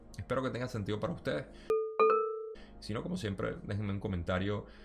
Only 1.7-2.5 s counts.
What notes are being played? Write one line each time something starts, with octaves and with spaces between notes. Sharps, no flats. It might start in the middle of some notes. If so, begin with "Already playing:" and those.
Already playing: A4
A4
A#4